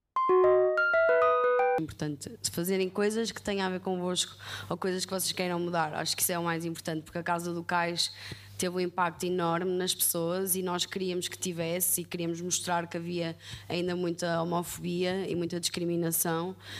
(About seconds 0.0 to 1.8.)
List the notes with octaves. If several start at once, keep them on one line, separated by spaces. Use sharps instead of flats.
C6
F#4
D#5
F6
E5
B4
D#6
B4
G5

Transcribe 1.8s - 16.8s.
importante. Fazerem coisas que tenham a ver convosco ou coisas que vocês queiram mudar, acho que isso é o mais importante, porque a Casa do Cais teve um impacto enorme nas pessoas e nós queríamos que tivesse e queríamos mostrar que havia ainda muita homofobia e muita discriminação.